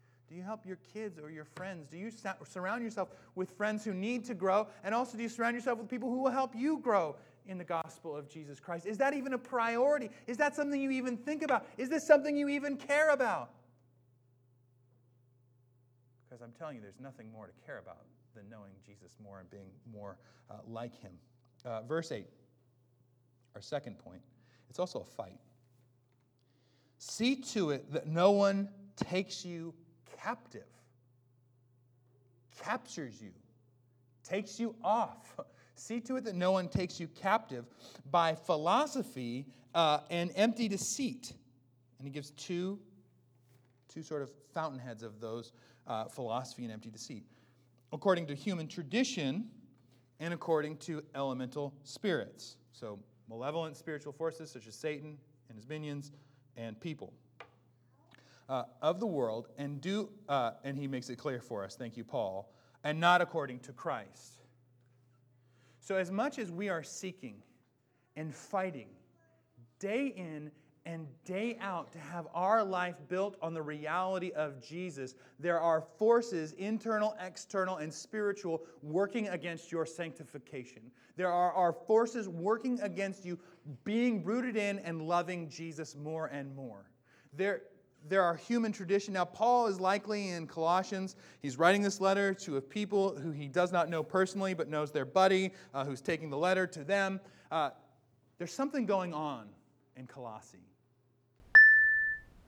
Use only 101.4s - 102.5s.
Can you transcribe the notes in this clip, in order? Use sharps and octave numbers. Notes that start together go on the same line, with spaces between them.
A6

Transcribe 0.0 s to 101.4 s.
Do you help your kids or your friends? Do you surround yourself with friends who need to grow? And also, do you surround yourself with people who will help you grow in the gospel of Jesus Christ? Is that even a priority? Is that something you even think about? Is this something you even care about? Because I'm telling you, there's nothing more to care about than knowing Jesus more and being more uh, like him. Uh, verse 8, our second point, it's also a fight. See to it that no one takes you captive, captures you, takes you off. See to it that no one takes you captive by philosophy uh, and empty deceit. And he gives two, two sort of fountainheads of those uh, philosophy and empty deceit. According to human tradition and according to elemental spirits. So, malevolent spiritual forces such as Satan and his minions and people uh, of the world and do, uh, and he makes it clear for us, thank you, Paul, and not according to Christ. So, as much as we are seeking and fighting day in and day out to have our life built on the reality of Jesus, there are forces, internal, external, and spiritual, working against your sanctification. There are, are forces working against you being rooted in and loving Jesus more and more. There, there are human tradition. Now, Paul is likely in Colossians. He's writing this letter to a people who he does not know personally, but knows their buddy uh, who's taking the letter to them. Uh, there's something going on in Colossae.